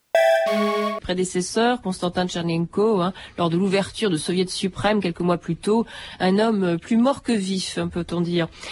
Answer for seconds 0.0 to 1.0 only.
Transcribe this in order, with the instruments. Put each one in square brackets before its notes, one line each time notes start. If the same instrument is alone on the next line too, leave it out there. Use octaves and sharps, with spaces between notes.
[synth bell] E5 [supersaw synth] G5 G#6 A6
[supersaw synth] G#3 C#6